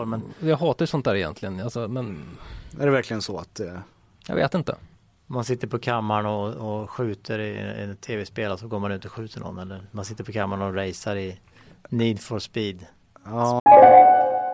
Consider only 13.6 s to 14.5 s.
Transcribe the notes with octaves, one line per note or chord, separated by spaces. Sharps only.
G#5
D5
C5
F#5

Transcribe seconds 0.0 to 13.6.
Men... jag hatar sånt där egentligen. Alltså, men... Är det verkligen så att... Eh... Jag vet inte. Man sitter på kammaren och, och skjuter i ett tv-spel och så går man ut och skjuter någon. Eller man sitter på kammaren och racear i Need for speed ja.